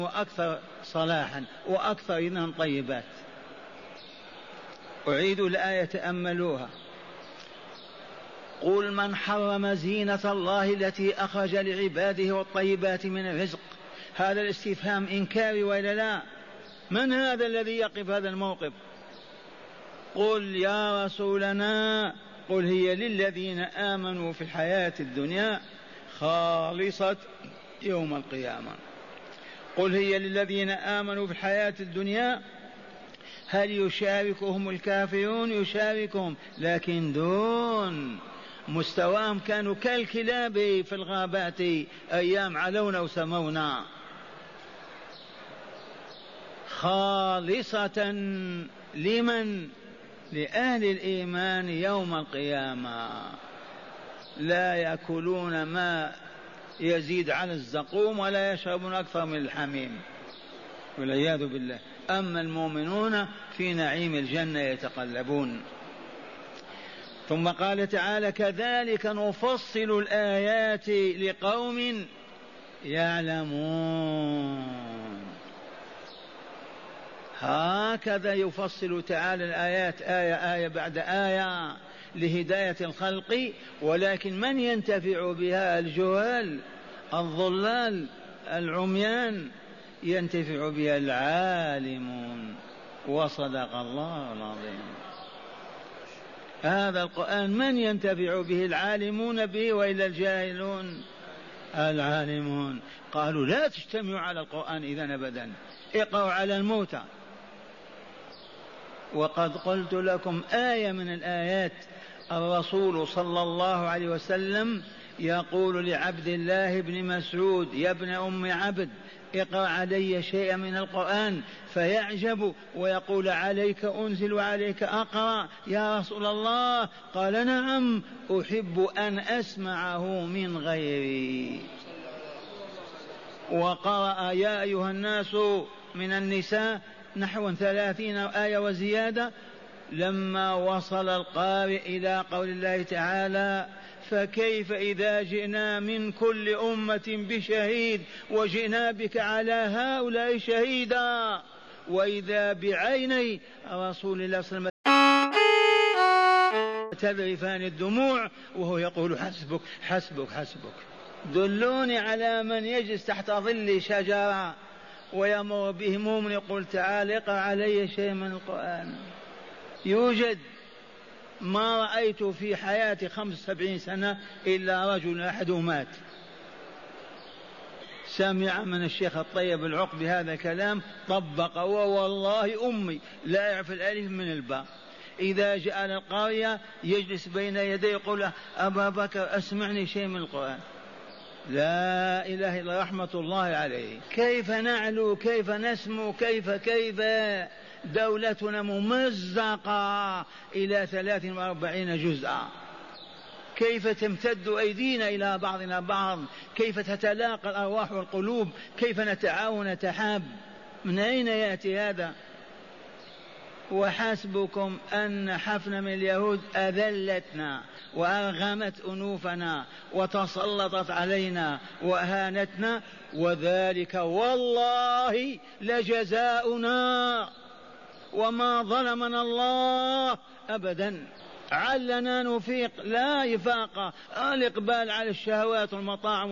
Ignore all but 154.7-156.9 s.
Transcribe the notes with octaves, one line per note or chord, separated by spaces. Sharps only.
C#4 E6
G#4 A4
F#4
A3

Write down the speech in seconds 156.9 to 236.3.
عليه وسلم تذرفان الدموع وهو يقول حسبك حسبك حسبك. دلوني على من يجلس تحت ظل شجرة ويمر به مؤمن يقول تعال اقرأ علي شيء من القرآن. يوجد ما رأيت في حياتي خمس سبعين سنة إلا رجل أحد مات. سمع من الشيخ الطيب العقبي هذا الكلام طبق ووالله أمي لا يعرف الألف من الباء. إذا جاء القرية يجلس بين يديه يقول أبا بكر أسمعني شيء من القرآن. لا إله إلا رحمة الله عليه. كيف نعلو؟ كيف نسمو؟ كيف؟ كيف؟ دولتنا ممزقة إلى ثلاث وأربعين جزءا. كيف تمتد أيدينا إلى بعضنا بعض؟ كيف تتلاقى الأرواح والقلوب؟ كيف نتعاون نتحاب؟ من أين يأتي هذا؟ وحسبكم أن حفنة من اليهود أذلتنا وأرغمت أنوفنا وتسلطت علينا وأهانتنا وذلك والله لجزاؤنا. وما ظلمنا الله أبدا. علنا نفيق لا إفاقة الإقبال على الشهوات والمطاعم